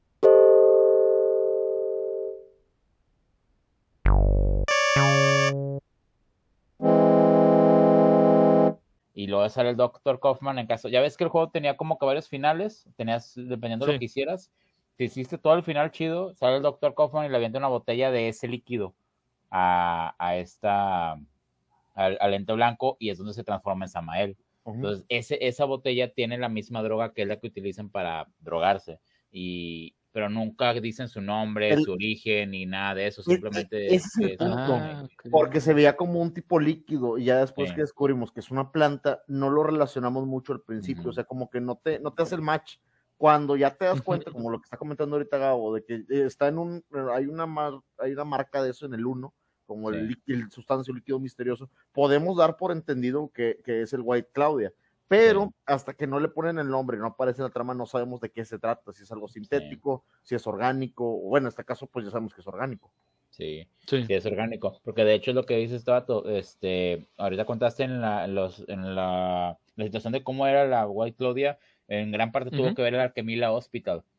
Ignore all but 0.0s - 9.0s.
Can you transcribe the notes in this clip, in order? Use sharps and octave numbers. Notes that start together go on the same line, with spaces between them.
G4 A4 C5 D#5
G1
C#5 D5
C#3
E3 G#3 C4